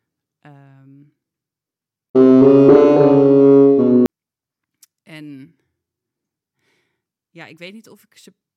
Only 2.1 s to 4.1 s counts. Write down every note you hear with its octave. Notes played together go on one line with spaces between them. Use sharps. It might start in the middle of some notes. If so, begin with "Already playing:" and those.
C3
C#3
D3
C#3
B2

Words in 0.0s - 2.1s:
Um,